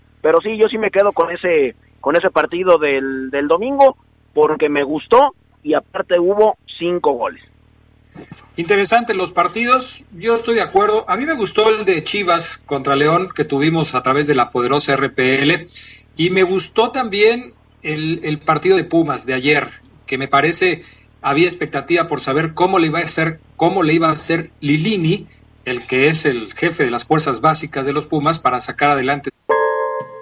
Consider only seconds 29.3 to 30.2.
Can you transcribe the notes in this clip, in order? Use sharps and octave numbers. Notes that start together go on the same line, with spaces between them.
A4 C5 D5 A#5 C6 G#6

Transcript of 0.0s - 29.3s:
Pero sí, yo sí me quedo con ese, con ese partido del, del domingo, porque me gustó y aparte hubo cinco goles. Interesante los partidos, yo estoy de acuerdo. A mí me gustó el de Chivas contra León que tuvimos a través de la poderosa RPL y me gustó también el, el partido de Pumas de ayer, que me parece había expectativa por saber cómo le iba a hacer, cómo le iba a hacer Lilini, el que es el jefe de las fuerzas básicas de los Pumas, para sacar adelante